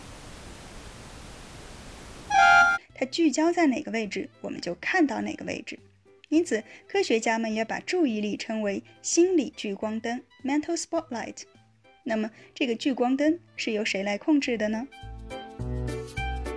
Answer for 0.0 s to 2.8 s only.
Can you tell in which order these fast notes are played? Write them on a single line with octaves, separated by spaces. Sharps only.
G#5 G5 F5 F6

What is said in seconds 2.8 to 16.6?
它聚焦在哪个位置，我们就看到哪个位置。因此，科学家们也把注意力称为心理聚光灯 （mental spotlight）。那么，这个聚光灯是由谁来控制的呢？